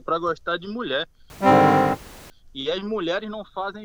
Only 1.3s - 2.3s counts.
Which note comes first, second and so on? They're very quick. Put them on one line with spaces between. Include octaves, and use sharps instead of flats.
G3 C4 G#2 D3 D#3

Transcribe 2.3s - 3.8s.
E as mulheres não fazem